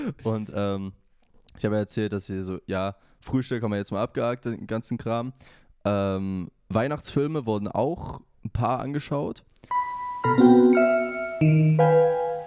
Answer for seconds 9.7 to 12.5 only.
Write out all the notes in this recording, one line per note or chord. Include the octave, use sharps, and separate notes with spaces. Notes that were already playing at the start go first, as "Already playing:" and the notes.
B5
B2 A4 A#5 B5 F6
B3 C4 F#4 G5
E5 F6 C#7
D#3
B4 F5 G5 G#5